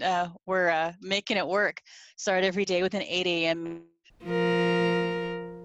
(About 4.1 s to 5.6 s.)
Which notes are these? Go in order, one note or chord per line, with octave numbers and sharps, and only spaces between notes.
F3 A#4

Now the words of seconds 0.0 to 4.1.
uh, we're uh, making it work. Start every day with an 8 a.m.